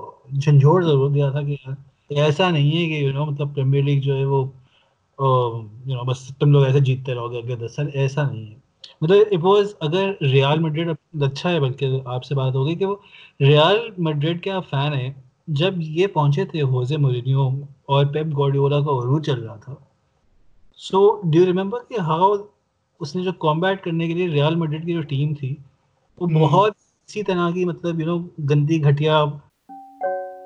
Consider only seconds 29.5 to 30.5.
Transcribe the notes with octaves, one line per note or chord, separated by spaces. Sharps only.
C#4
F#4 C#5 F#5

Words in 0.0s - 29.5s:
جھنجھوڑ ضرور دیا تھا کہ ایسا نہیں ہے کہ یو نو مطلب پریمیئر لیگ جو ہے وہ یو نو بس تم لوگ ایسے جیتتے رہو گے اگلے دس سال ایسا نہیں ہے مطلب اٹ واز اگر ریال میڈرڈ اچھا ہے بلکہ آپ سے بات ہوگی کہ وہ ریال میڈرڈ کا فین ہے جب یہ پہنچے تھے ہوزے مورینیو اور پیپ گارڈیولا کا عروج چل رہا تھا سو ڈو ریمبر کہ ہاؤ اس نے جو کمبیٹ کرنے کے لیے ریال میڈرڈ کی جو ٹیم تھی وہ بہت اسی طرح کی مطلب یو نو گندی گھٹیا